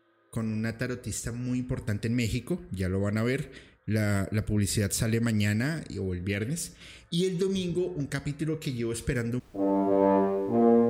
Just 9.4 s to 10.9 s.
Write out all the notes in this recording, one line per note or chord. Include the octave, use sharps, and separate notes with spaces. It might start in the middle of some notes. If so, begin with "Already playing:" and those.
G2
G2
A#2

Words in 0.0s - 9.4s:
con una tarotista muy importante en México, ya lo van a ver. La, publicidad sale mañana o el viernes. Y el domingo un capítulo que llevo esperando